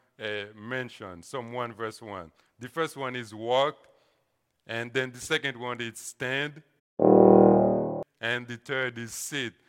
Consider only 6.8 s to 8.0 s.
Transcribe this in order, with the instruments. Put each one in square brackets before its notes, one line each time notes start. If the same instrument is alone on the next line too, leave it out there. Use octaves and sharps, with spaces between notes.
[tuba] D#1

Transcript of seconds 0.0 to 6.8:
uh, mentioned, Psalm 1 verse 1. The first one is walk, and then the second one is stand,